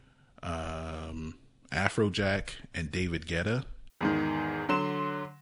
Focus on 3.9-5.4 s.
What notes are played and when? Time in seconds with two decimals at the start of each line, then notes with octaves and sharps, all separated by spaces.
4.01 E2 G#2 D#3
4.69 D3 F#3 C6 E7